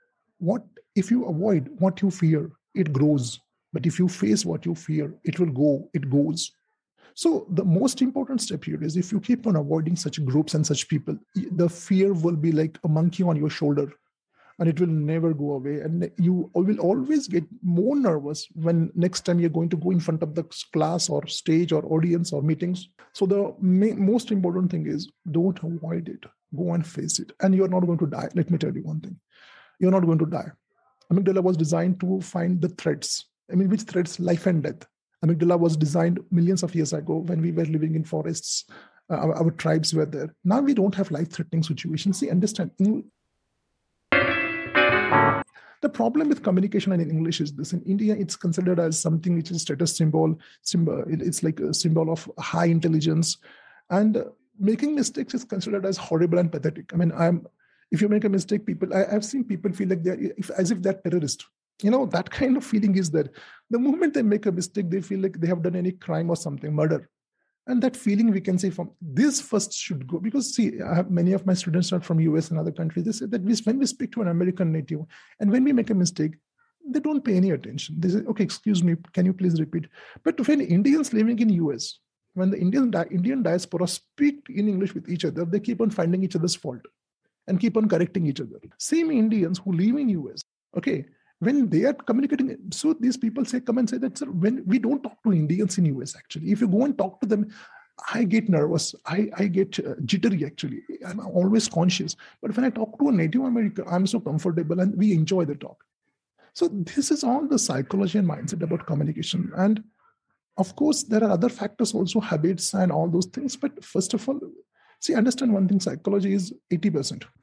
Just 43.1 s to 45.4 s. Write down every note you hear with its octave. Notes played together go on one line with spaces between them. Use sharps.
C#4 D4 F4 C5
E4 E5
C4 D4 F#4 D5 G#5
G#3 F#4
A2 D3 A#3 C#4